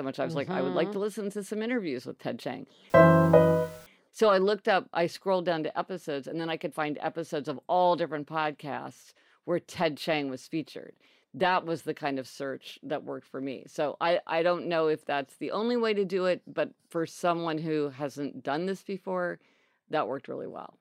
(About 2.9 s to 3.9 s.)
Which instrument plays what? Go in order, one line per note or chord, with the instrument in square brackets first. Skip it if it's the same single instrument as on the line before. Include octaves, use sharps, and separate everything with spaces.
[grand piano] F#2 E3 C5 E5
B4 D#5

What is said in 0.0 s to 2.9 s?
much. I was mm-hmm. like, I would like to mm-hmm. listen to some interviews with Ted Chiang.